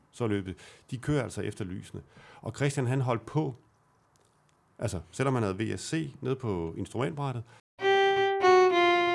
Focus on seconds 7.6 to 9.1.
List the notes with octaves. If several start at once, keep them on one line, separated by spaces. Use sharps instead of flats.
G4
F#4
F4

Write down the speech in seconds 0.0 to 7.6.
så løbet. De kører altså efter lysene. Og Christian han holdt på, altså selvom han havde VSC nede på instrumentbrættet,